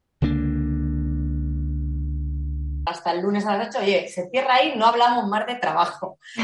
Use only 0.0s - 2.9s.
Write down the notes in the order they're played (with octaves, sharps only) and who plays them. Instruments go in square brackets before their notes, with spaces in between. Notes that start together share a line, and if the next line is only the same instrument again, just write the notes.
[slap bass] C#2 D3 A#3 D4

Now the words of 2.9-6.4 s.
hasta el lunes a las 8, oye, se cierra ahí, no hablamos más de trabajo.